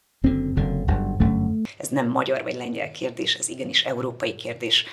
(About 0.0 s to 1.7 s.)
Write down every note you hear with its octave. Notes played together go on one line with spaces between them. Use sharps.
F#1 F#2 D3 C4
F#1 F#2 D3
G1 F#2 D3
G1 F#2 D3 A3